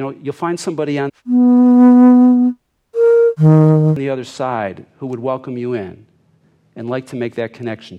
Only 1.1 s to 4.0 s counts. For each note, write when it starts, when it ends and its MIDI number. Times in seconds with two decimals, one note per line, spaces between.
1.27 2.48 59
2.95 3.28 70
3.39 3.91 51